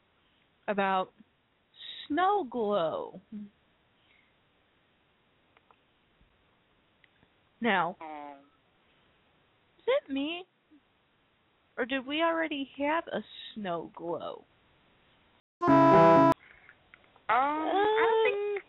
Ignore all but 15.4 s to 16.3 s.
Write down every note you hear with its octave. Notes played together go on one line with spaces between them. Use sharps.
F4
C#3 E4
E3 G3
C#3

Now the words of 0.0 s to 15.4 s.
about Snow Glow. Now, is it me? Or did we already have a Snow Glow?